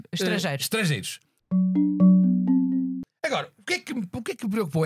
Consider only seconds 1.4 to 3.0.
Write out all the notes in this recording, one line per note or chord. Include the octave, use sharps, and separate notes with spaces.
F#3
D4
F#3
B3
C4
C4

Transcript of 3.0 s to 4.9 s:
Agora, o que, é que, o que é que me preocupou?